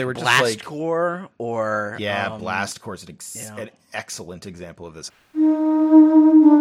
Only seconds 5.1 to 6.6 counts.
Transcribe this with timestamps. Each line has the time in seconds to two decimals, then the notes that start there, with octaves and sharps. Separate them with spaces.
5.35 D#4
6.41 D4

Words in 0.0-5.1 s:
they were just Blast like Core or yeah, um, Blast Corps is an, ex- an excellent example of this.